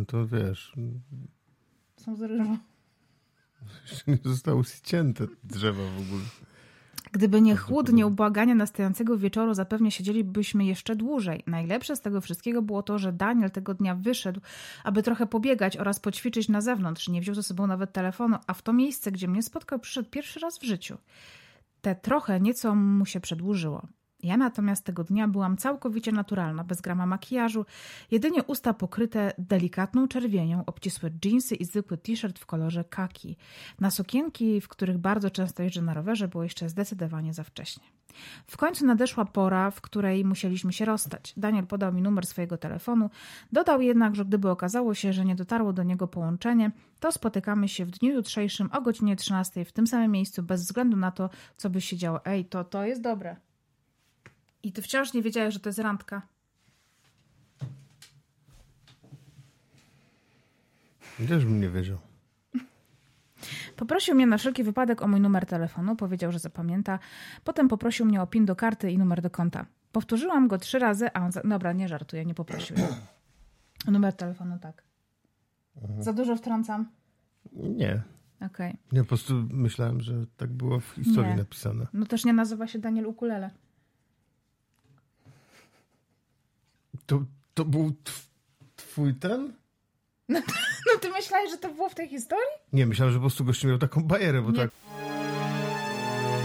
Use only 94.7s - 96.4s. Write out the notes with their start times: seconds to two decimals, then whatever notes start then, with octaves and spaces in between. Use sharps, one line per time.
94.81 D3 G#3 G#5
95.31 A5
95.79 B2 G#3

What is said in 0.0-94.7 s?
to wiesz. są z ryżu. Jeszcze nie zostały ścięte drzewa w ogóle. Gdyby nie chłód, nieubłaganie nastającego wieczoru, zapewne siedzielibyśmy jeszcze dłużej. Najlepsze z tego wszystkiego było to, że Daniel tego dnia wyszedł, aby trochę pobiegać oraz poćwiczyć na zewnątrz. Nie wziął ze sobą nawet telefonu, a w to miejsce, gdzie mnie spotkał, przyszedł pierwszy raz w życiu. Te trochę nieco mu się przedłużyło. Ja natomiast tego dnia byłam całkowicie naturalna, bez grama makijażu, jedynie usta pokryte delikatną czerwienią, obcisłe dżinsy i zwykły t-shirt w kolorze kaki. Na sukienki, w których bardzo często jeżdżę na rowerze, było jeszcze zdecydowanie za wcześnie. W końcu nadeszła pora, w której musieliśmy się rozstać. Daniel podał mi numer swojego telefonu, dodał jednak, że gdyby okazało się, że nie dotarło do niego połączenie, to spotykamy się w dniu jutrzejszym o godzinie 13 w tym samym miejscu, bez względu na to, co by się działo. Ej, to, to jest dobre. I ty wciąż nie wiedziałeś, że to jest randka. Też bym nie wiedział. Poprosił mnie na wszelki wypadek o mój numer telefonu, powiedział, że zapamięta. Potem poprosił mnie o PIN do karty i numer do konta. Powtórzyłam go trzy razy, a on... Za... Dobra, nie żartuję, nie poprosił. O numer telefonu, tak. Za dużo wtrącam? Nie. Okej. Ja po prostu myślałem, że tak było w historii Nie. napisane. No też nie nazywa się Daniel Ukulele. To, to był tw- twój ten? No ty myślałeś, że to było w tej historii? Nie, myślałem, że po prostu gościu miał taką bajerę, bo nie, tak